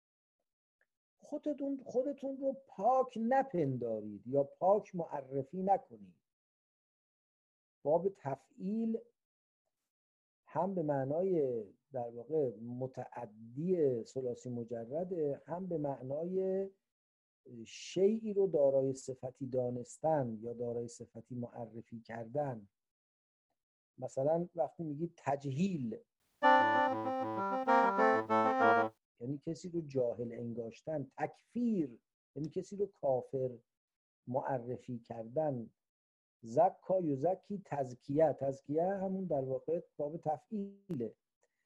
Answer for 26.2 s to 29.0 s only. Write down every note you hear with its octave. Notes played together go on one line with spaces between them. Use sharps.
C4 D4 D5
A2
C4
A2
C4
A2
G3
C4
A#3 C4 A#4
G3
A3 C4 A4
A2
A2 A3 A4
C4
A2 A#3 A#4
A2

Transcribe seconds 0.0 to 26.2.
خودتون خودتون رو پاک نپندارید یا پاک معرفی نکنید. باب تفعیل هم به معنای در واقع متعدی سلاسی مجرده هم به معنای شیعی رو دارای صفتی دانستن یا دارای صفتی معرفی کردن. مثلا وقتی میگید تجهیل